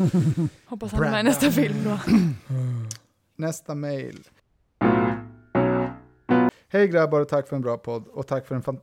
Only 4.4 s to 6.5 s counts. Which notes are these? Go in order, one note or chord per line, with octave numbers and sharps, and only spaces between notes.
B1 A2 F#3 B3 F4
B1 B2 F#3 C#4
B2 F#3 B3 F4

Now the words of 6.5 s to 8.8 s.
Hej grabbar och tack för en bra podd och tack för en